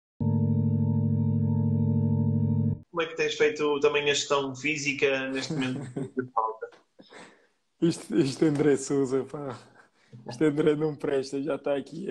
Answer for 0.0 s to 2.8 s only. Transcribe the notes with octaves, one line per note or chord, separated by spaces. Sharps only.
G#2 D3 A3 A#3